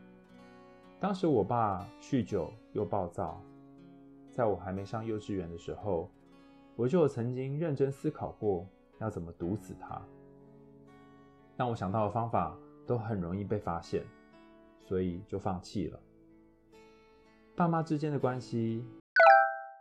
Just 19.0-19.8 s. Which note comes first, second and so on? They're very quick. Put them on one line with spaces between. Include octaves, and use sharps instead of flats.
F#6 E5 E6 G5 G6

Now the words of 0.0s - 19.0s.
当时我爸酗酒又暴躁，在我还没上幼稚园的时候，我就曾经认真思考过要怎么毒死他。但我想到的方法都很容易被发现，所以就放弃了。爸妈之间的关系